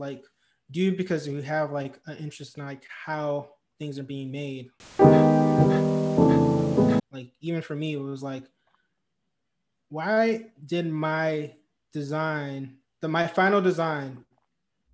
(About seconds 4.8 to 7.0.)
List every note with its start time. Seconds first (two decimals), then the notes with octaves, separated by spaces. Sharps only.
4.99 D#3 G#3 B3 D#4 G4
5.58 D#3 G3 B3 D#4
6.17 F2 C#3 E3 A3 D4
6.77 A2 E3 G#3 B3